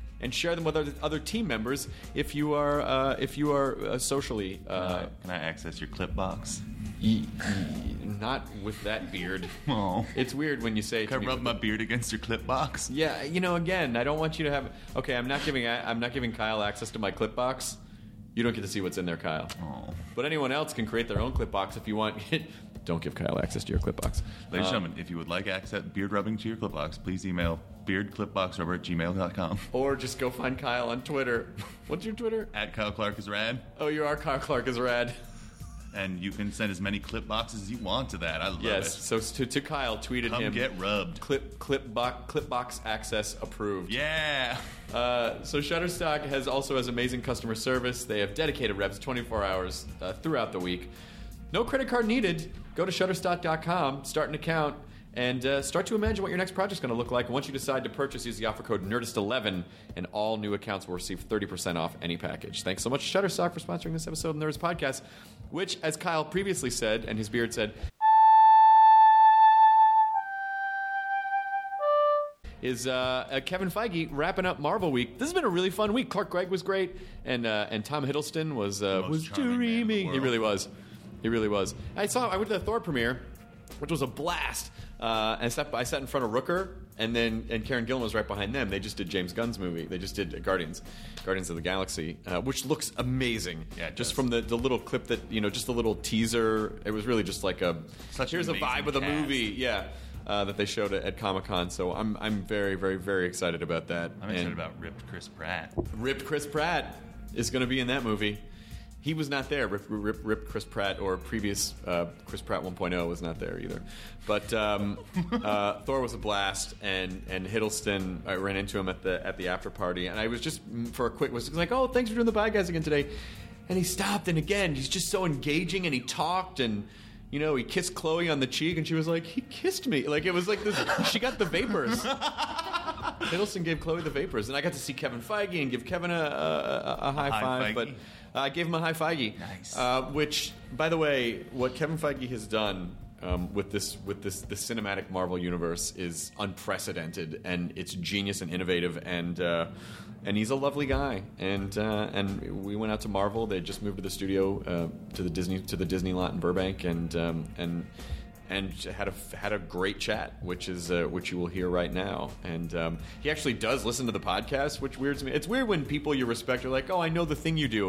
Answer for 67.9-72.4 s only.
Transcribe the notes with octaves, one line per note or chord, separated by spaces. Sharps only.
A5
G5
D5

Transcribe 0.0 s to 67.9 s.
and share them with other, other team members if you are uh, if you are uh, socially uh, can I access your clip box? y- y- not with that beard. Oh. It's weird when you say Can I rub my beard against your clip box? Yeah, you know, again, I don't want you to have. Okay, I'm not giving I'm not giving Kyle access to my clip box. You don't get to see what's in there, Kyle. Oh. But anyone else can create their own clip box if you want. don't give Kyle access to your clip box. Ladies and Um, gentlemen, if you would like access beard rubbing to your clip box, please email beardclipboxrubber at gmail.com. or just go find Kyle on Twitter. What's your Twitter? At Kyle Clark is rad. Oh, you are Kyle Clark is rad. And you can send as many clip boxes as you want to that. I love Yes. it. So to, to Kyle, tweeted Come him. get rubbed. Clip clip box clip box access approved. Yeah. Uh, so Shutterstock has also has amazing customer service. They have dedicated reps 24 hours uh, throughout the week. No credit card needed. Go to Shutterstock.com, start an account, and uh, start to imagine what your next project's going to look like. And once you decide to purchase, use the offer code Nerdist11, and all new accounts will receive 30% off any package. Thanks so much, Shutterstock, for sponsoring this episode of Nerdist Podcast, which, as Kyle previously said, and his beard said,